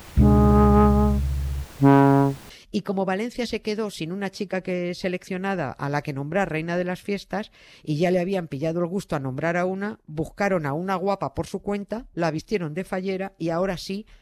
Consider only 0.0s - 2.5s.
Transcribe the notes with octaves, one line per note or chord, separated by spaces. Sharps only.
C#2 B2 G#3 D4
C#3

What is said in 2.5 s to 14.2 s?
Y como Valencia se quedó sin una chica que seleccionada a la que nombrar reina de las fiestas y ya le habían pillado el gusto a nombrar a una, buscaron a una guapa por su cuenta, la vistieron de fallera y ahora sí